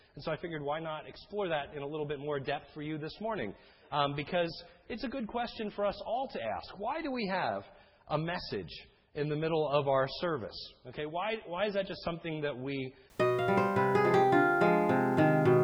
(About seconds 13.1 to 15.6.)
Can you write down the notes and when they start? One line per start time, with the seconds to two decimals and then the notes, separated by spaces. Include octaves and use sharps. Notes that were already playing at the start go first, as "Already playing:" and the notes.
13.19 B2 D#5
13.39 F5
13.48 G3
13.57 C5
13.76 C3 B4
13.95 G#4
14.04 F3 G#3
14.14 G4
14.32 D3 F4
14.61 F3 G#3
14.89 C3
15.17 D#3 G#3
15.45 B2